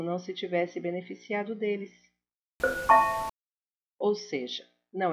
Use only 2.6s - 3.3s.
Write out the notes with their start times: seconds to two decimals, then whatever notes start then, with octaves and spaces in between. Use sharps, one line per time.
2.64 C5
2.89 E5 A5 C#6